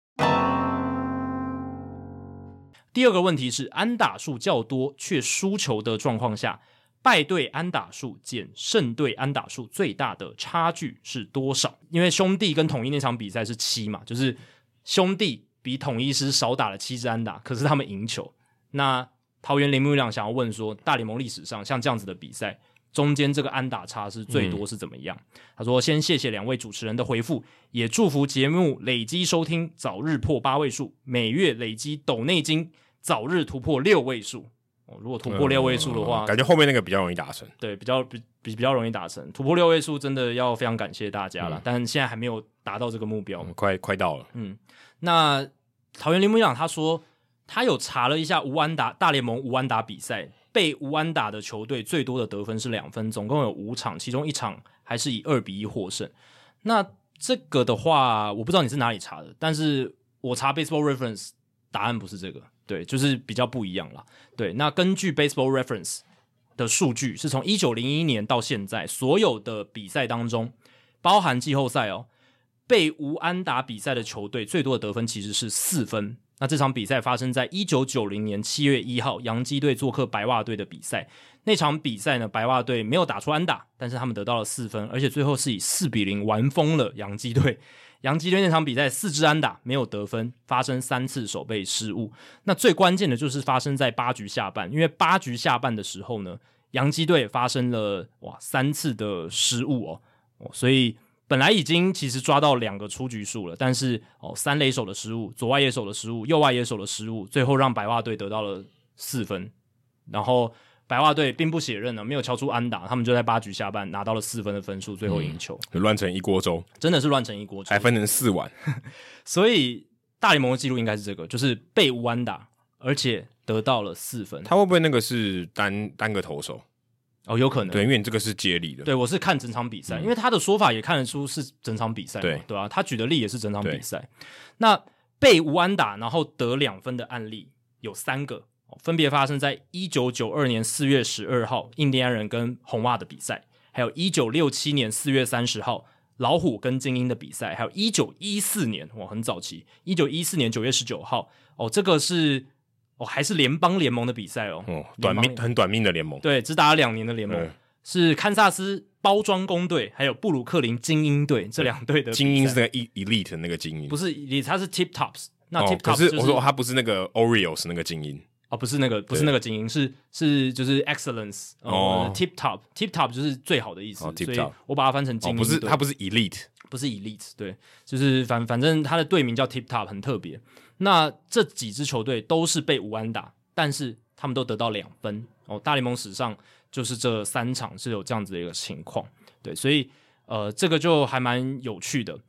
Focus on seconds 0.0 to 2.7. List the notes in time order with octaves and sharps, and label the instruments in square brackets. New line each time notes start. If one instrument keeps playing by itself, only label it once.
[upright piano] F#1 [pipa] B2 F#4 A5 [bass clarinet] C4 [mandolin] B4 E5 A#5